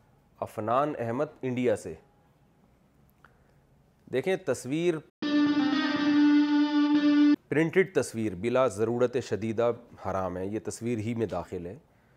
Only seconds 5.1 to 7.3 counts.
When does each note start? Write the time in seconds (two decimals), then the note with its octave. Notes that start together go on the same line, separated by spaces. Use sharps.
5.23 D4
5.47 D4
5.59 C4
5.72 D#4
5.84 D4
5.96 D4
6.95 D4